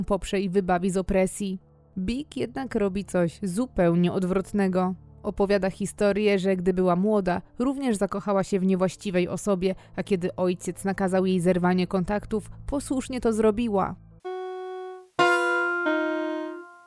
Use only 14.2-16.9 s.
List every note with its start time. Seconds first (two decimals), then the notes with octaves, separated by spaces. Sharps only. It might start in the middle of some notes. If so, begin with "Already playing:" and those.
14.25 F#4
15.19 F4 B4
15.86 D#4